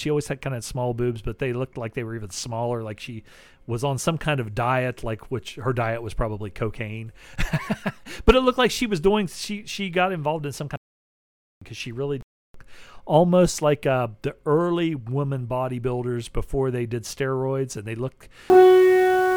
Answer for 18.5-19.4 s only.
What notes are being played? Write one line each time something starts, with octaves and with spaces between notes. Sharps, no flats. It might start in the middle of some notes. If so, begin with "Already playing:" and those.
Already playing: F#4